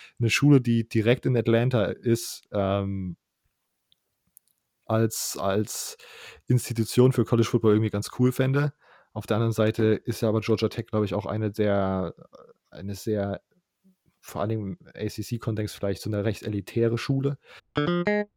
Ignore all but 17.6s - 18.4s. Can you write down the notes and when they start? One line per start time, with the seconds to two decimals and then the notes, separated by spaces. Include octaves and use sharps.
17.77 D3
17.87 F3
18.07 G#3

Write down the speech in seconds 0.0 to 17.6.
eine Schule, die direkt in Atlanta ist, ähm, als, als Institution für College Football irgendwie ganz cool fände. Auf der anderen Seite ist ja aber Georgia Tech, glaube ich, auch eine der, eine sehr, vor allem im ACC-Kontext vielleicht so eine recht elitäre Schule,